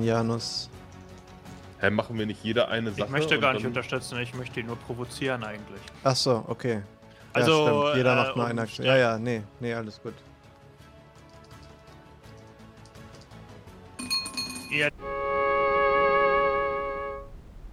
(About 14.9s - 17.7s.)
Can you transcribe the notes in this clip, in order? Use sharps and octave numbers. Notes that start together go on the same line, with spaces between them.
G#4 C#5